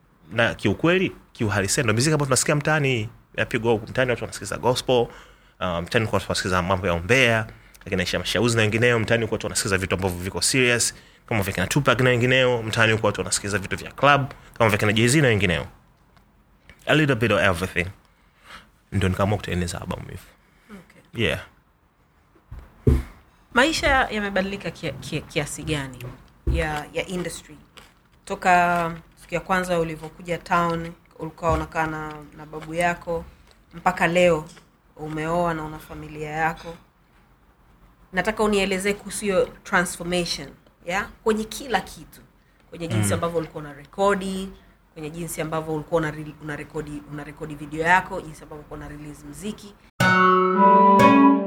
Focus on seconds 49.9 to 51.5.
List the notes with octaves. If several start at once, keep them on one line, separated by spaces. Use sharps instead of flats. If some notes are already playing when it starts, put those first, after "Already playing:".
F#3 E6
G3 A3 B5
C#4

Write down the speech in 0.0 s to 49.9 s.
na kiukweli kiuhalisia ndo miziki ambayo tunasikia mtaani yapigwa huku mtaani watu wanasikiza gospel uh, mtaani watu wanasikiza mambo ya umbea lakini aisha mashauzi na wengineo mtaani huku watu wanasikiza vitu ambavyo viko serious kama vya kina Tupac na wengineo mtaani huku watu wanasikiza vitu vya club kama vya kina Jay-Z na wengineo. A little bit of everything. Ndio nikaamua kutengeneza album hivyo okay. yeah. Maisha yamebadilika kia, kia, kiasi gani ya ya industry? Toka siku ya kwanza ulivyokuja town ulikuwa unakaa na, na babu yako mpaka leo umeoa na una familia yako. Nataka unielezee kuhusu hiyo transformation ya? Kwenye kila kitu. Kwenye jinsi ambavyo ulikuwa una rekodi kwenye jinsi ambavyo ulikuwa una, una rekodi una rekodi video yako jinsi ambavyo ulikuwa una release mziki.